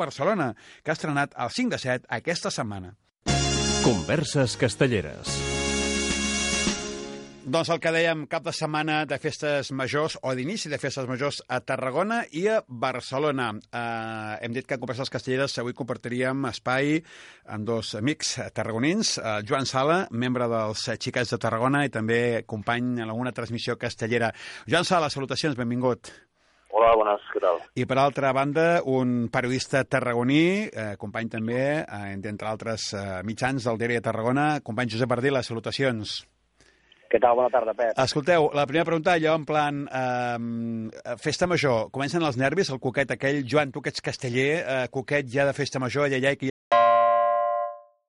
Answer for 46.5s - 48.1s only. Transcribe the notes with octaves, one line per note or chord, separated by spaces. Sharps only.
D5 F5 C6